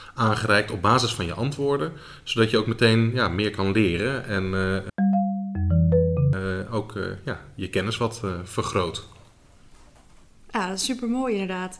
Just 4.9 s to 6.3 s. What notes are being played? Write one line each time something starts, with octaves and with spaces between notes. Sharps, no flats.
G3
F5
F2
E3
B4
C#3